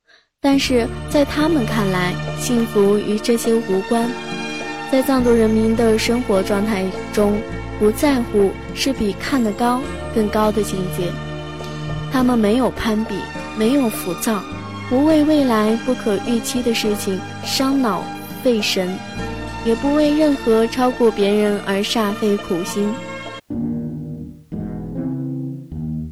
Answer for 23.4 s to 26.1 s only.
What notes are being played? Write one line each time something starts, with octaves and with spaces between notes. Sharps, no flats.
G1 D#2 A#2 D4
E1 E2 G#2 B2
C#3 E3 C4
D#2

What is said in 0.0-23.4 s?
但是在他们看来，幸福与这些无关。在藏族人民的生活状态中，不在乎是比看得高更高的境界。他们没有攀比，没有浮躁，不为未来不可预期的事情伤脑费神，也不为任何超过别人而煞费苦心。